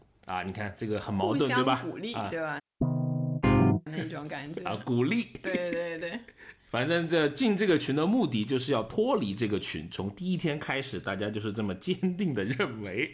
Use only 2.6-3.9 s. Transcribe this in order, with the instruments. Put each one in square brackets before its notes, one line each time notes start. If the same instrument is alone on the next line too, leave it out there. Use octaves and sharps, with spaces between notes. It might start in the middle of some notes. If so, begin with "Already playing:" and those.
[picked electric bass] C3 D#3 B3
[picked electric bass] A#1 [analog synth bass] G#2 [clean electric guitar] C3 F4
[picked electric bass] E3 F#3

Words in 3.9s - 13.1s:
那种感觉 啊，鼓励。对对对。反正这进这个群的目的就是要脱离这个群。从第一天开始，大家就是这么坚定的认为。